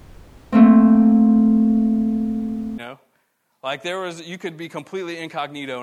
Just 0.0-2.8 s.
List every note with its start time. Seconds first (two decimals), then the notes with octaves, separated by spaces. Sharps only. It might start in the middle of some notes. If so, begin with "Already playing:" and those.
0.52 A3 A#3 C4